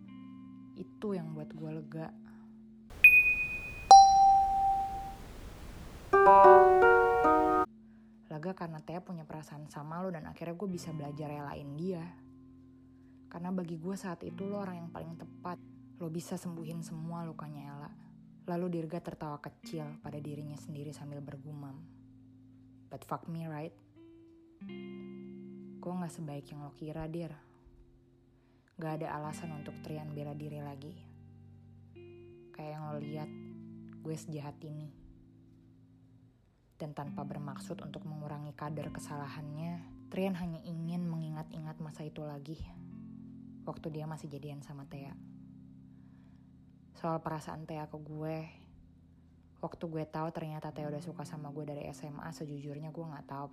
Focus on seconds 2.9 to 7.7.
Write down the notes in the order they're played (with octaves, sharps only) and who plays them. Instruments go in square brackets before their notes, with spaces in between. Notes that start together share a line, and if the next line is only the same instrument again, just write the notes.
[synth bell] D#7
G5
[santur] G4
G3
F#4
A#4
D#4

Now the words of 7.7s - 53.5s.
Lega karena Tia punya perasaan sama lo dan akhirnya gue bisa belajar relain dia. Karena bagi gue saat itu lo orang yang paling tepat. Lo bisa sembuhin semua lukanya Ella. Lalu Dirga tertawa kecil pada dirinya sendiri sambil bergumam. But fuck me right? Gue gak sebaik yang lo kira, Dir. Gak ada alasan untuk Trian bela diri lagi. Kayak yang lo lihat, gue sejahat ini. Dan tanpa bermaksud untuk mengurangi kadar kesalahannya, Trian hanya ingin mengingat-ingat masa itu lagi. Waktu dia masih jadian sama Thea. Soal perasaan Thea ke gue, waktu gue tahu ternyata Thea udah suka sama gue dari SMA, sejujurnya gue nggak tahu